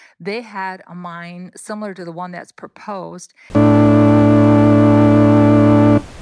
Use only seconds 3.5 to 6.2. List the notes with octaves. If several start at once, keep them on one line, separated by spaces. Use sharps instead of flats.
A2 D4